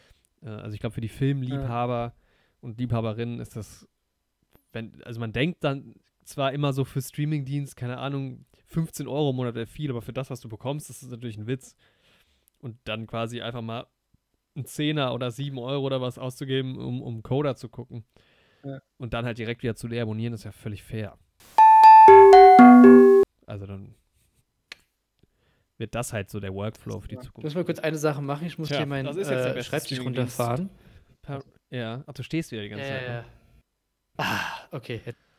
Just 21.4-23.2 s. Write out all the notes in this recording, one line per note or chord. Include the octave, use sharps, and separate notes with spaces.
A5
A5
G4
F#5
B3
G4